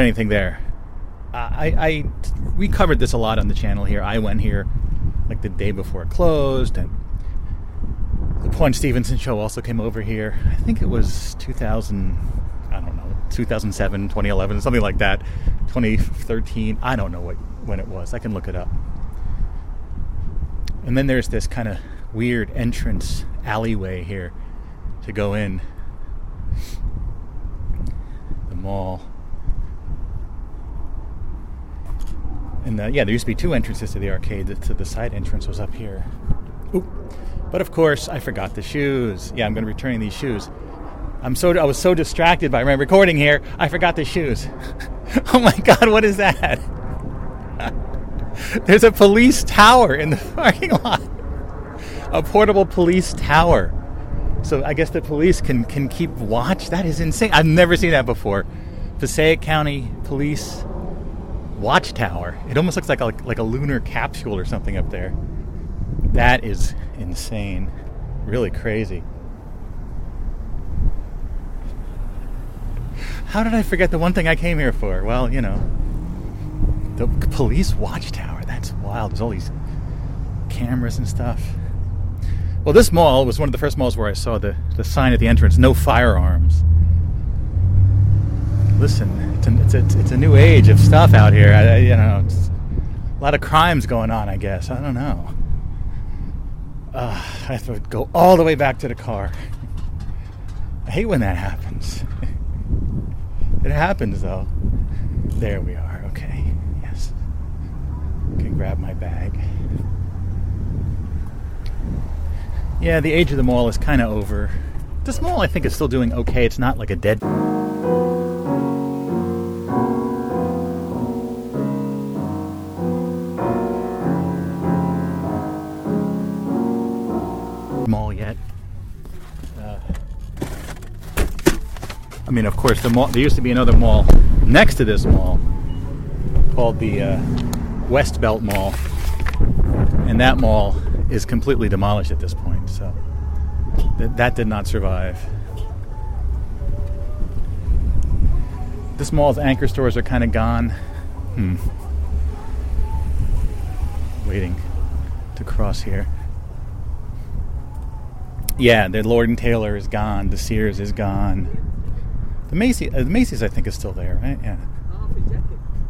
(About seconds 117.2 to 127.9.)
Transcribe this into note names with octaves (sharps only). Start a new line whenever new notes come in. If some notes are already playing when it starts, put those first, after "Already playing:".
G#1 G#2 D#3 F#3 A#3
F2 F3 B3 F#4 B4
C#3 F#3 A#3 C#4
F#2 F3 A#3
C#2 B2 A#3 C#4 F#4
F1 F2 F3 B3 F4
B1 B2 A#3
C#3 G#3 D#4 A#4
G#1 F#2 D#3
F2 F3 B3
B1 B2 F#3 A#3 F4
F#1 F2 C#3
F1 F2 C#3
G#1 G#2 D#3
F2 C#3 G#3 C#4
A#2 F#3 A#3 C#4
A#1 A#2 F#3 A#3 F4
C#3 F#3 B3 F#4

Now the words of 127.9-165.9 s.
mall yet. I mean, of course, the mall. There used to be another mall next to this mall called the uh, West Belt Mall, and that mall is completely demolished at this point. So th- that did not survive. This mall's anchor stores are kind of gone. Hmm. Waiting to cross here. Yeah, the Lord and Taylor is gone. The Sears is gone. The Macy's, uh, the Macy's, I think, is still there, right? Yeah.